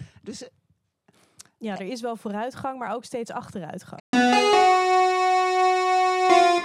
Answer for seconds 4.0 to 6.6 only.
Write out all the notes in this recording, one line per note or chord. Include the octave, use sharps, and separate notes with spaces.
B3
G#4
F#4
F4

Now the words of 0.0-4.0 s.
Dus Ja, er is wel vooruitgang, maar ook steeds achteruitgang.